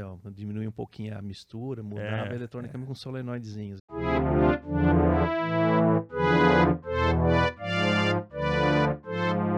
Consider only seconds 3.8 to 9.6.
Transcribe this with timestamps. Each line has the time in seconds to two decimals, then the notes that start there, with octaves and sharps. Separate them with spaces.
3.91 D2 C3 F3 E4 G#4
4.28 D4 F4
4.64 E2 D3 F3 D4
5.01 E4
5.38 A2 E3
6.11 E2 D3 F3 G#4 B4
6.85 E2 B2 A4 C5
7.22 B4 D5
7.59 G#2 F3 D5 F5
8.32 D2 D3 F3 B4 D5
9.06 G#2 F3 A4 C5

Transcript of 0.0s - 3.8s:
Ó, diminuía um pouquinho a mistura, mudava a eletrônica com solenoidezinhos.